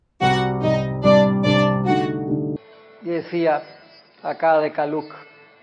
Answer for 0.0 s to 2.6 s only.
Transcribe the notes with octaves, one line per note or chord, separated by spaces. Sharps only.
C2 C3 G3 F#4 F#5
C2 C3 G3 D#4 D#5
C2 C3 G3 D4 D5
C2 C3 G3 D4 D5
D3 A3 D#4 F#4 G4 F#5
D3 A3 D#4 G4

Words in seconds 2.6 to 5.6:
Y decía acá de Kaluk,